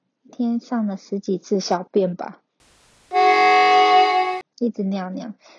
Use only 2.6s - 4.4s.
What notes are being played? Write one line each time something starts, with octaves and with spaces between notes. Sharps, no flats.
F#4 G#4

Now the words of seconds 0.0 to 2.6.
一天上了十几次小便吧。